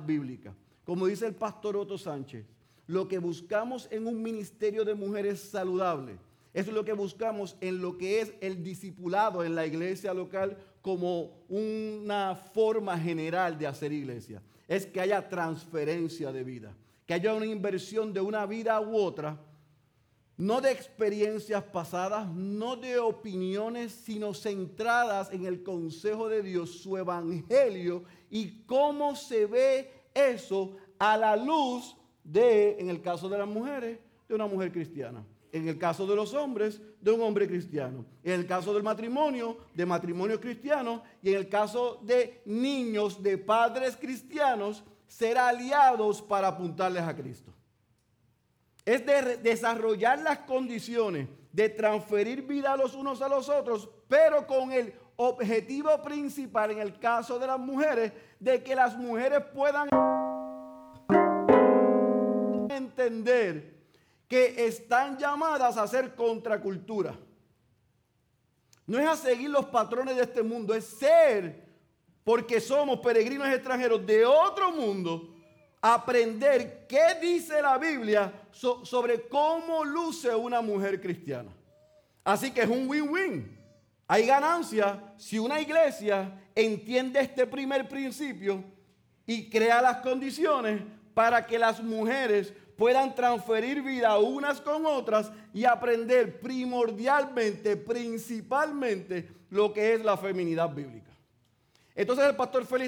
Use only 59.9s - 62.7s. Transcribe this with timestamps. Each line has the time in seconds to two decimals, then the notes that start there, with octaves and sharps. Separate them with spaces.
59.92 C4 D#5 A#5 C#6
61.10 G3 D#4 F4
61.49 G#3 B3 C4 A4 B4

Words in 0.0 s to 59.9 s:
bíblica. Como dice el pastor Otto Sánchez, lo que buscamos en un ministerio de mujeres saludable es lo que buscamos en lo que es el discipulado en la iglesia local como una forma general de hacer iglesia. Es que haya transferencia de vida, que haya una inversión de una vida u otra no de experiencias pasadas, no de opiniones, sino centradas en el consejo de Dios, su evangelio y cómo se ve eso a la luz de, en el caso de las mujeres, de una mujer cristiana. En el caso de los hombres, de un hombre cristiano. En el caso del matrimonio, de matrimonio cristiano. Y en el caso de niños, de padres cristianos, ser aliados para apuntarles a Cristo es de desarrollar las condiciones de transferir vida los unos a los otros, pero con el objetivo principal en el caso de las mujeres, de que las mujeres puedan